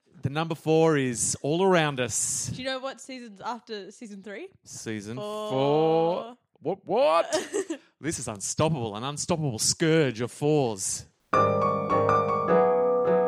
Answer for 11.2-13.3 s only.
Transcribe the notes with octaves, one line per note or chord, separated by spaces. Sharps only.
G#2 D#3 G3 D6
C#6
G#2 D#3 G3 C#6
D6
C#6
F#3 B3 E4 G#4
F#3 B3 E4 G#4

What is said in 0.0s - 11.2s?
the number four is all around us. Do you know what season's after season three? Season Four. four. What? What? this is unstoppable. An unstoppable scourge of fours,